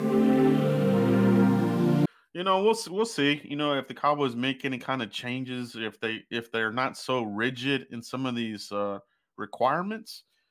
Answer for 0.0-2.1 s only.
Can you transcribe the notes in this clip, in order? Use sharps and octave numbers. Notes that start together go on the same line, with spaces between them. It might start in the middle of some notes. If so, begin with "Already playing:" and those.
Already playing: D3 A3 C4 G4
A#2 G3 C4 F4 A#4
D3 F3 A#3 D4 F4